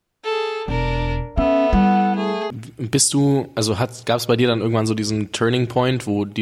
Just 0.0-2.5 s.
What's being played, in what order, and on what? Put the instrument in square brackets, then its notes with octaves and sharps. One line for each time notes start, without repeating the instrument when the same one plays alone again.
[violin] G#4 A4
[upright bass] E1 [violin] D4 A#4
[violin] B3 A4 [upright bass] C#4 [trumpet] E5
[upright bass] G3 E4 [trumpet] F#5
[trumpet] A3 [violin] G#4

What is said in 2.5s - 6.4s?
bist du, also gab es bei dir dann irgendwann so diesen Turning Point, wo die